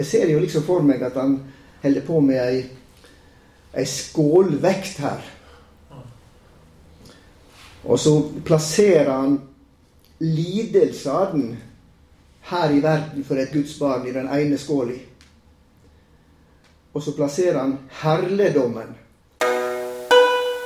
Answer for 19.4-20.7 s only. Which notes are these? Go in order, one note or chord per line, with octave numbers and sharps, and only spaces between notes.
B2
B4